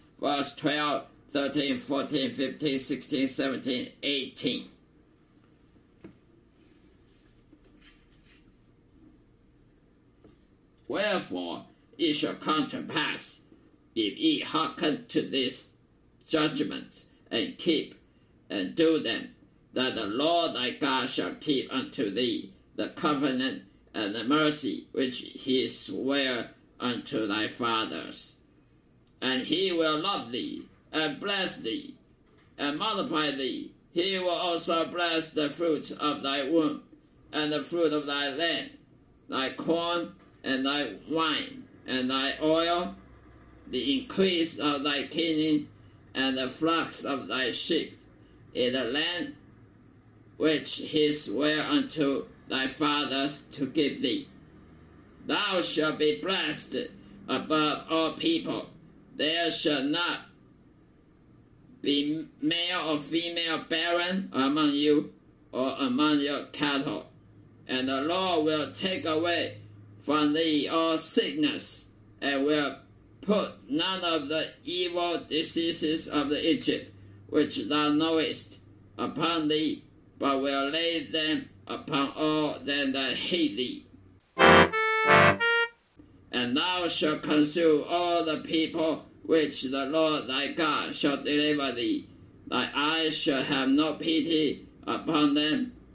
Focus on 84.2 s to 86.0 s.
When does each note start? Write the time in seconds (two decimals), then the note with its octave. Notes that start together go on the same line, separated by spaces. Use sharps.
84.38 F2 E3 G3 A#3 C5
84.72 A4
85.06 G2 D3 F3 A3
85.40 A#4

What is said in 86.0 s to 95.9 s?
And thou shalt consume all the people which the Lord thy God shall deliver thee. Thy eyes shall have no pity upon them,